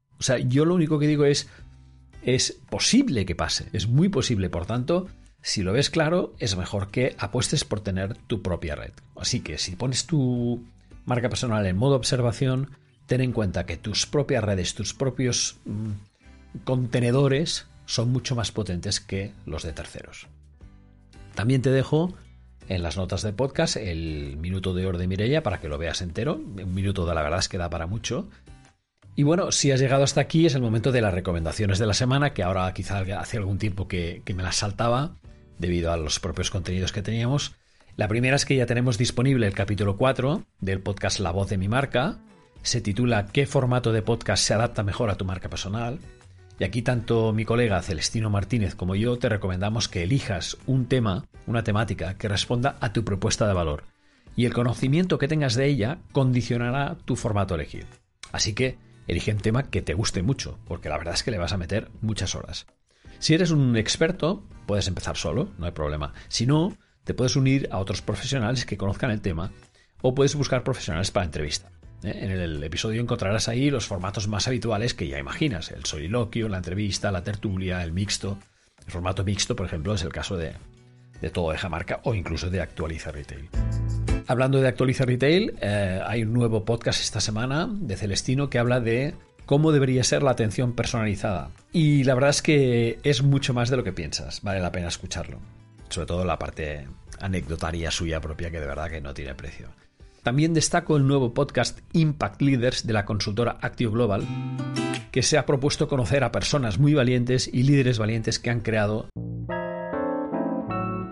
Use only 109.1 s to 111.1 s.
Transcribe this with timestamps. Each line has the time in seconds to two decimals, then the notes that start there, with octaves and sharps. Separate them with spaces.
109.16 A#1
109.49 F3 D#5 E5 A#5 G#6
109.93 C4 D4 A4 C5 C#5
110.32 F3 A3 C4 C#4 D#4 E4
110.67 A1 A2 F#3 F#4 E6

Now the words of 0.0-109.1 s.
O sea, yo lo único que digo es, es posible que pase, es muy posible, por tanto, si lo ves claro, es mejor que apuestes por tener tu propia red. Así que si pones tu marca personal en modo observación, ten en cuenta que tus propias redes, tus propios mm, contenedores son mucho más potentes que los de terceros. También te dejo en las notas del podcast el minuto de oro de Mirella para que lo veas entero. Un minuto de la verdad es que da para mucho. Y bueno, si has llegado hasta aquí es el momento de las recomendaciones de la semana, que ahora quizá hace algún tiempo que me las saltaba debido a los propios contenidos que teníamos. La primera es que ya tenemos disponible el capítulo 4 del podcast La voz de mi marca. Se titula ¿Qué formato de podcast se adapta mejor a tu marca personal? Y aquí tanto mi colega Celestino Martínez como yo te recomendamos que elijas un tema, una temática que responda a tu propuesta de valor. Y el conocimiento que tengas de ella condicionará tu formato elegido. Así que elige un tema que te guste mucho, porque la verdad es que le vas a meter muchas horas. Si eres un experto, puedes empezar solo, no hay problema. Si no, te puedes unir a otros profesionales que conozcan el tema o puedes buscar profesionales para entrevista. ¿eh? En el episodio encontrarás ahí los formatos más habituales que ya imaginas, el soliloquio, la entrevista, la tertulia, el mixto. El formato mixto, por ejemplo, es el caso de, de todo de Jamarca o incluso de Actualiza Retail. Hablando de Actualiza Retail, eh, hay un nuevo podcast esta semana de Celestino que habla de cómo debería ser la atención personalizada. Y la verdad es que es mucho más de lo que piensas, vale la pena escucharlo. Sobre todo la parte anecdotaria suya propia que de verdad que no tiene precio. También destaco el nuevo podcast Impact Leaders de la consultora Actio Global, que se ha propuesto conocer a personas muy valientes y líderes valientes que han creado